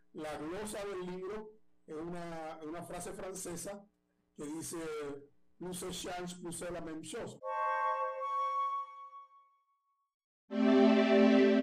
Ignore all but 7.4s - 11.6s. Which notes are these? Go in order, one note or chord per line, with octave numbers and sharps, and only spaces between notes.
C5 D#5 A5 C#6
C#6
A3 C4 G4 D5 E5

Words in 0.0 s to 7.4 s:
la glosa del libro es una, frase francesa que dice, plus change, plus la même chose.